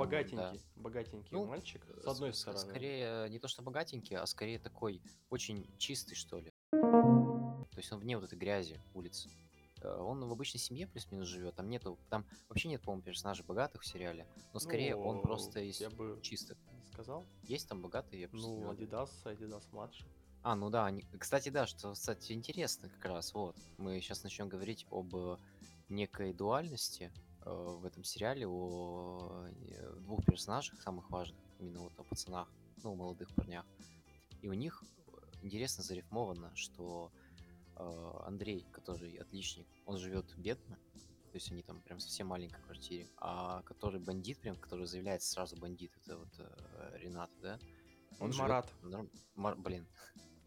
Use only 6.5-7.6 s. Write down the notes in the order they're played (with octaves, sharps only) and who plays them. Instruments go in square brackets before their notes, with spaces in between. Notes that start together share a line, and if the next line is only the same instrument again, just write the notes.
[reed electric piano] D#4
A#3
A#3
C3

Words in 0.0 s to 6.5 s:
богатенький, богатенький Ну, мальчик, с одной ск- стороны. Скорее, не то что богатенький, а скорее такой очень чистый, что ли.